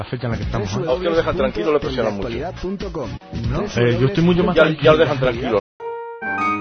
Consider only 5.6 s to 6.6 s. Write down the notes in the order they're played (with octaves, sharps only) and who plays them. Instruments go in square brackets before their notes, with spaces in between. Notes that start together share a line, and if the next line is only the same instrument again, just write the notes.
[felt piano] A#4
[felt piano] G2 A3 [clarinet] G5
[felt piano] G#2 C#7 [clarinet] D#6